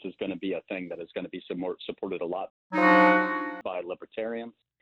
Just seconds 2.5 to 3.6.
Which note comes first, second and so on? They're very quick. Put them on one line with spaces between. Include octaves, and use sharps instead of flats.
F#3 D#4 F3 F#4 D4